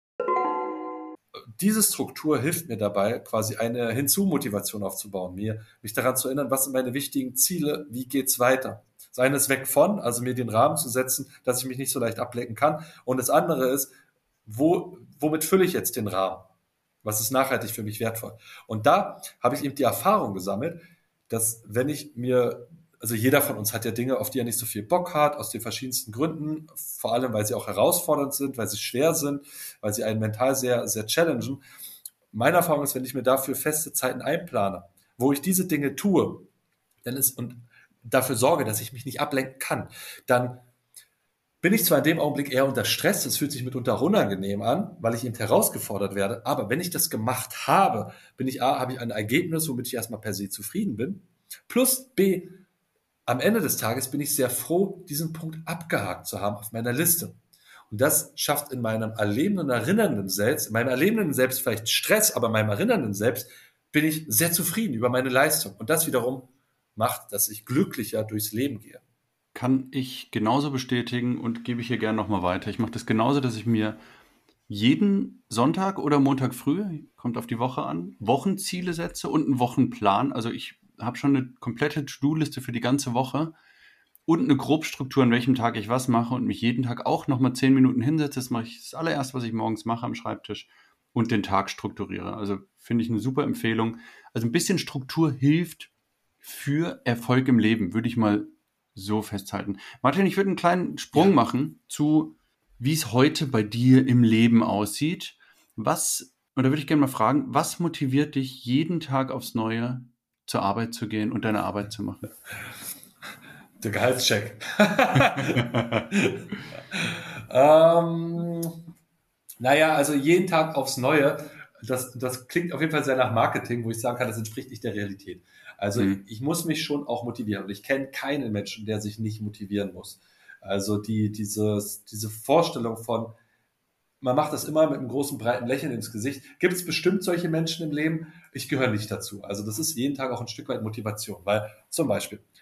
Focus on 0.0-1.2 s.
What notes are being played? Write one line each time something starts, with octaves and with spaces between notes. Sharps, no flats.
B4
F#4
F#5
D#4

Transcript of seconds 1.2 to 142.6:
diese Struktur hilft mir dabei, quasi eine Hinzu-Motivation aufzubauen, mir, mich daran zu erinnern, was sind meine wichtigen Ziele, wie geht's weiter. Das ist weg von, also mir den Rahmen zu setzen, dass ich mich nicht so leicht ablecken kann. Und das andere ist, wo, womit fülle ich jetzt den Rahmen? Was ist nachhaltig für mich wertvoll? Und da habe ich eben die Erfahrung gesammelt, dass wenn ich mir, also jeder von uns hat ja Dinge, auf die er nicht so viel Bock hat, aus den verschiedensten Gründen, vor allem weil sie auch herausfordernd sind, weil sie schwer sind, weil sie einen mental sehr, sehr challengen. Meine Erfahrung ist, wenn ich mir dafür feste Zeiten einplane, wo ich diese Dinge tue, dann ist, und dafür sorge, dass ich mich nicht ablenken kann, dann bin ich zwar in dem Augenblick eher unter Stress, es fühlt sich mitunter unangenehm an, weil ich eben herausgefordert werde, aber wenn ich das gemacht habe, bin ich A, habe ich ein Ergebnis, womit ich erstmal per se zufrieden bin, plus B, am Ende des Tages bin ich sehr froh, diesen Punkt abgehakt zu haben auf meiner Liste. Und das schafft in meinem erlebenden, erinnernden Selbst, in meinem erlebenden Selbst vielleicht Stress, aber in meinem erinnernden Selbst bin ich sehr zufrieden über meine Leistung. Und das wiederum macht, dass ich glücklicher durchs Leben gehe. Kann ich genauso bestätigen und gebe ich hier gerne nochmal weiter. Ich mache das genauso, dass ich mir jeden Sonntag oder Montag früh, kommt auf die Woche an, Wochenziele setze und einen Wochenplan. Also ich habe schon eine komplette To-Do-Liste für die ganze Woche und eine Grobstruktur, an welchem Tag ich was mache und mich jeden Tag auch nochmal zehn Minuten hinsetze. Das mache ich das allererste, was ich morgens mache am Schreibtisch und den Tag strukturiere. Also finde ich eine super Empfehlung. Also ein bisschen Struktur hilft für Erfolg im Leben, würde ich mal so festhalten. Martin, ich würde einen kleinen Sprung ja. machen zu, wie es heute bei dir im Leben aussieht. Was, oder würde ich gerne mal fragen, was motiviert dich jeden Tag aufs Neue zur Arbeit zu gehen und deine Arbeit zu machen? Der Gehaltscheck. ähm, naja, also jeden Tag aufs Neue. Das, das klingt auf jeden Fall sehr nach Marketing, wo ich sagen kann, das entspricht nicht der Realität. Also mhm. ich muss mich schon auch motivieren und ich kenne keinen Menschen, der sich nicht motivieren muss. Also die, dieses, diese Vorstellung von, man macht das immer mit einem großen, breiten Lächeln ins Gesicht. Gibt es bestimmt solche Menschen im Leben? Ich gehöre nicht dazu. Also das ist jeden Tag auch ein Stück weit Motivation, weil zum Beispiel